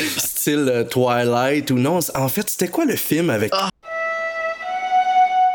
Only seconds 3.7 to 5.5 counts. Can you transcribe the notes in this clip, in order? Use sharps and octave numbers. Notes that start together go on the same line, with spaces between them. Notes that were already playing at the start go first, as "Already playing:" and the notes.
E5
F#5